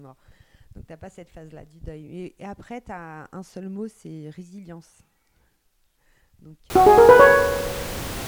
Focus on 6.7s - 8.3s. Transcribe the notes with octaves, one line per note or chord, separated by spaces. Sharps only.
F#4
G#4
A#4
B4
C#5